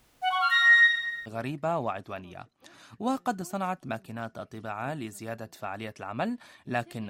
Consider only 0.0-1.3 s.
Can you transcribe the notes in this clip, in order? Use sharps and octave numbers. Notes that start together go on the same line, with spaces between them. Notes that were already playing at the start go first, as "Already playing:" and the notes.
F#5
C#6
F6
A#6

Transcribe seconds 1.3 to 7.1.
غريبة وعدوانية. وقد صنعت ماكينات الطباعة لزيادة فعالية العمل لكن